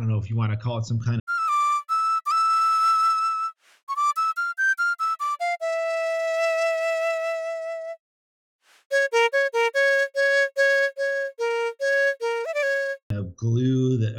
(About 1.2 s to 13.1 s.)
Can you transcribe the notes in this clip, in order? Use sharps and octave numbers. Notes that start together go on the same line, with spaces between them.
F6
E6
D6
E6
D6
E6
C#6
D6
E6
F6
G6
F6
E6
D6
F5
E5
C#5
A#4
C#5
A#4
C#5
C#5
C#5
C#5
A#4
C#5
A#4
E5
D5
C#5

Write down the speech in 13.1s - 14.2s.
of glue that